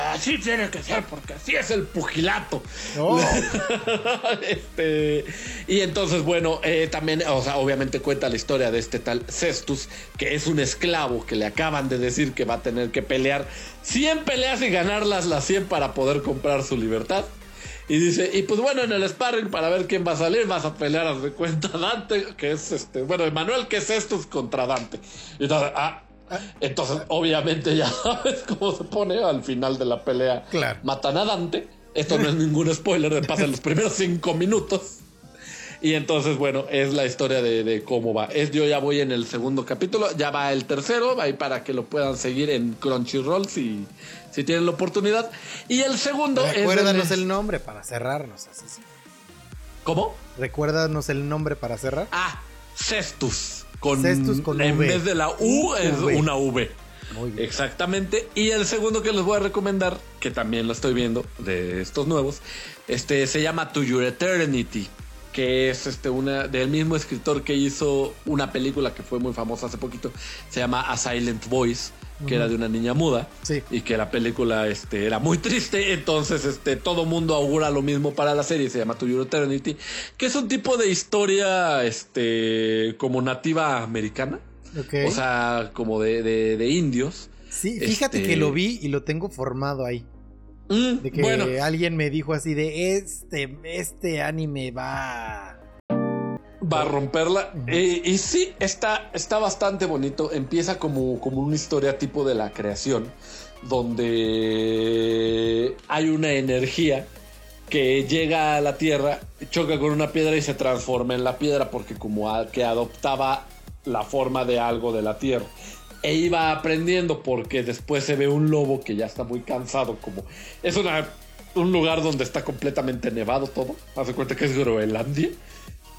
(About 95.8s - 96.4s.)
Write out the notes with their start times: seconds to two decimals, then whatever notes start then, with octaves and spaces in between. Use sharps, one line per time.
95.90 C3 G3 A#3 D4 D5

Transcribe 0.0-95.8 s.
así tiene que ser, porque así es el pugilato. No. Este, y entonces, bueno, eh, también, o sea, obviamente cuenta la historia de este tal Cestus, que es un esclavo que le acaban de decir que va a tener que pelear 100 peleas y ganarlas las 100 para poder comprar su libertad. Y dice, y pues bueno, en el sparring para ver quién va a salir, vas a pelear a de cuenta Dante, que es este, bueno, Emanuel, que es Cestus contra Dante. Y entonces, ah, entonces, obviamente ya sabes cómo se pone al final de la pelea. Claro. Matan a Dante. Esto no es ningún spoiler, de pasan los primeros cinco minutos. Y entonces, bueno, es la historia de, de cómo va. Es, yo ya voy en el segundo capítulo, ya va el tercero, ahí para que lo puedan seguir en Crunchyroll si, si tienen la oportunidad. Y el segundo es... Recuérdanos en- el nombre para cerrarnos. así sí. ¿Cómo? Recuérdanos el nombre para cerrar. Ah, Cestus. Con, en V. vez de la U es V. una V. Muy bien. Exactamente. Y el segundo que les voy a recomendar, que también lo estoy viendo de estos nuevos, este se llama To Your Eternity, que es este una del mismo escritor que hizo una película que fue muy famosa hace poquito, se llama A Silent Voice, que era de una niña muda Sí. y que la película este era muy triste, entonces este todo mundo augura lo mismo para la serie, se llama To Your Eternity, que es un tipo de historia este como nativa americana. Ok. O sea, como de, de- de indios. sí, fíjate este- que lo vi y lo tengo formado ahí. Mm, De que bueno, alguien me dijo así de este, este anime va.